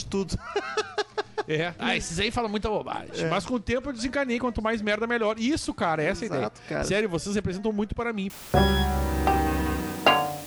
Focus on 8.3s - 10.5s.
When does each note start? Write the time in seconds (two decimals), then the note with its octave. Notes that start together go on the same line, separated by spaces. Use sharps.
8.54 C#2 F#3 G3 G#6
8.90 F#2 D#3 B3
9.27 G4
10.06 D3 C#5 F5